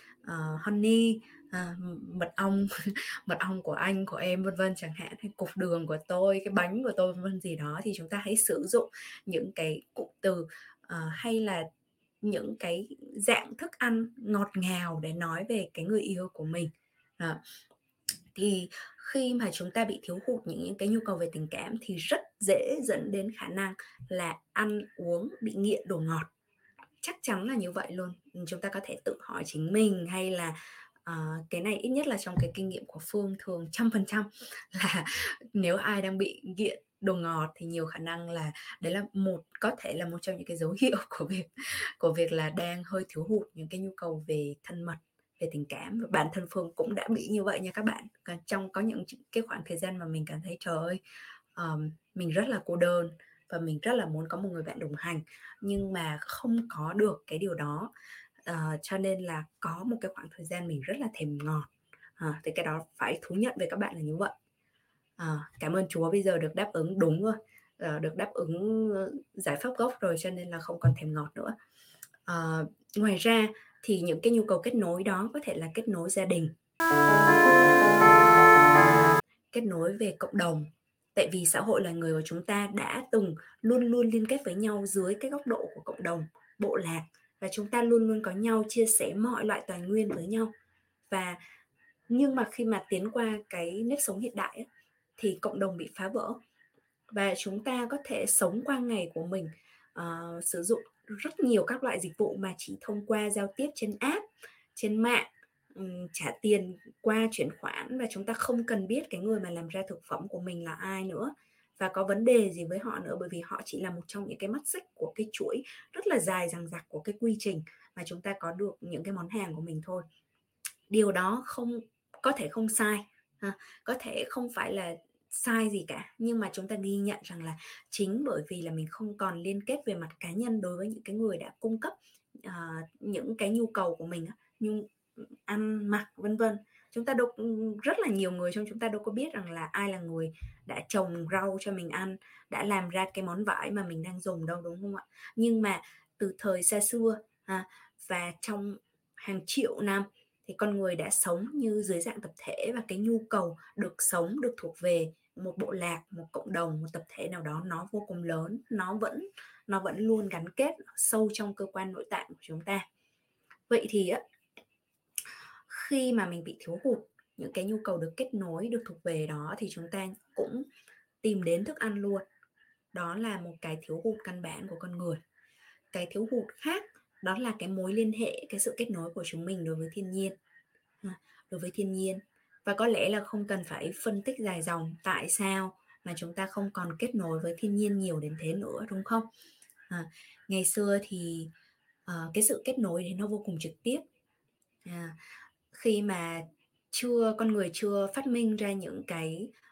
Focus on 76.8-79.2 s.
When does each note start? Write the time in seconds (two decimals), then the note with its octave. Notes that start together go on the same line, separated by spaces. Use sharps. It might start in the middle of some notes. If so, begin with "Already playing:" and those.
Already playing: E4
76.90 D3
77.08 G#3
77.27 D3 F4
77.45 C4
77.63 D3
77.81 G#3
78.00 E2 F4 A4
78.18 A3
78.37 E2
78.55 D3
78.74 E2 E4 G#4
78.92 A3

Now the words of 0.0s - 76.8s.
uh, honey à, mật ong mật ong của anh của em vân vân chẳng hạn hay cục đường của tôi cái bánh của tôi vân vân gì đó thì chúng ta hãy sử dụng những cái cụm từ uh, hay là những cái dạng thức ăn ngọt ngào để nói về cái người yêu của mình. À, thì khi mà chúng ta bị thiếu hụt những cái nhu cầu về tình cảm thì rất dễ dẫn đến khả năng là ăn uống bị nghiện đồ ngọt. Chắc chắn là như vậy luôn. Chúng ta có thể tự hỏi chính mình hay là uh, cái này ít nhất là trong cái kinh nghiệm của phương thường trăm phần trăm là nếu ai đang bị nghiện đồ ngọt thì nhiều khả năng là đấy là một có thể là một trong những cái dấu hiệu của việc của việc là đang hơi thiếu hụt những cái nhu cầu về thân mật về tình cảm. Và bản thân phương cũng đã bị như vậy nha các bạn. Trong có những cái khoảng thời gian mà mình cảm thấy trời ơi um, mình rất là cô đơn và mình rất là muốn có một người bạn đồng hành nhưng mà không có được cái điều đó uh, cho nên là có một cái khoảng thời gian mình rất là thèm ngọt. Uh, thì cái đó phải thú nhận với các bạn là như vậy. Uh, cảm ơn chúa bây giờ được đáp ứng đúng rồi. Uh, được đáp ứng giải pháp gốc rồi cho nên là không còn thèm ngọt nữa. Uh, ngoài ra thì những cái nhu cầu kết nối đó có thể là kết nối gia đình